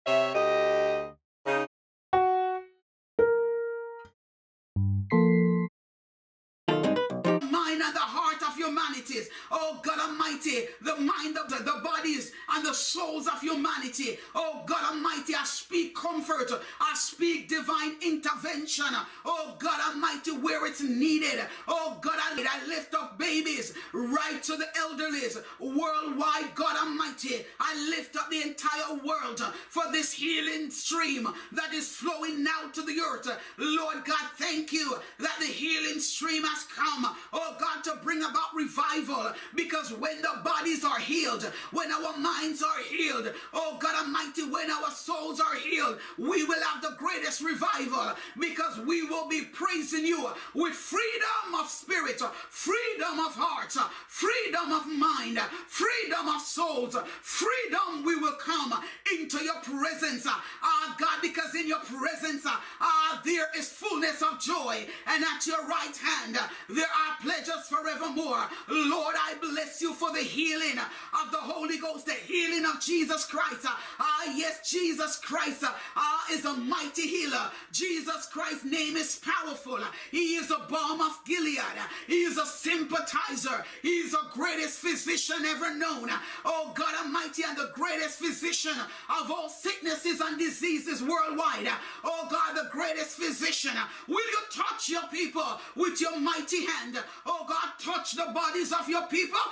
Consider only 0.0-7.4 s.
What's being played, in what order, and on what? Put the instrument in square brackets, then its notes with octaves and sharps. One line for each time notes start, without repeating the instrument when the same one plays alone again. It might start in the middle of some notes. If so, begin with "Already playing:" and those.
[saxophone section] C3 C#5 E5
D2 G4 D#5
C#3 D#4
[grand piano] F#4
[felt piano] A#4
[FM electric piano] G2
F3 A#3 A4 C6 B6 C7
[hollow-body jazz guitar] B1 D#3 F4 A4
G2 G#3 C4 D#4
B4
B1
F3 D#4 G4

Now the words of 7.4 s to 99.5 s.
mind and the heart of humanities. Oh God Almighty, the mind of the, the bodies and the souls of humanity. Oh God Almighty, I speak comfort. I speak divine intervention. Oh God Almighty, where it's needed. Oh God, I lift up babies right to the elderly worldwide. God Almighty, I lift up the entire world for this healing stream that is flowing now to the earth. Lord God, thank you that the healing stream has come. Oh God, to bring about revival because when the bodies are healed, when our minds are healed, oh God Almighty, when our souls are healed, we will have the greatest revival because we will be praising you with freedom of spirit, freedom of heart, freedom of mind, freedom of souls, freedom we will come into your presence, ah God, because in your presence, ah there is fullness of joy, and at your right hand there are pleasures forevermore. Lord, I bless you for the healing of the Holy Ghost, the healing of Jesus Christ. Ah, yes, Jesus Christ ah, is a mighty healer. Jesus Christ's name is powerful. He is a balm of Gilead. He is a sympathizer. He is the greatest physician ever known. Oh God Almighty, and the greatest physician of all sicknesses and diseases worldwide. Oh God, the greatest physician. Will you touch your people with your mighty hand? Oh God, touch the bodies of your people